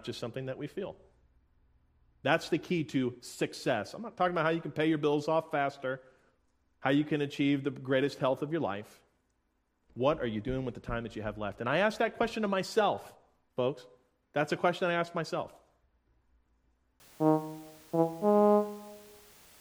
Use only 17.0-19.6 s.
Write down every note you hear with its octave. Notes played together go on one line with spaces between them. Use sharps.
D#3
E3
G#3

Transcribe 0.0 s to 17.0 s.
just something that we feel. That's the key to success. I'm not talking about how you can pay your bills off faster, how you can achieve the greatest health of your life. What are you doing with the time that you have left? And I ask that question to myself, folks. That's a question I ask myself.